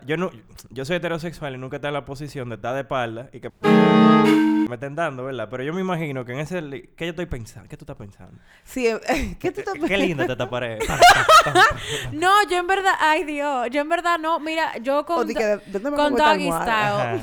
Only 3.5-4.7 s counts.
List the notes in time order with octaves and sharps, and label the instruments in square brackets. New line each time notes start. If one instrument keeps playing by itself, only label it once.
[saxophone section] D#3 G#4 [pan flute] F#3 [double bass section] A3
[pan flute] D#4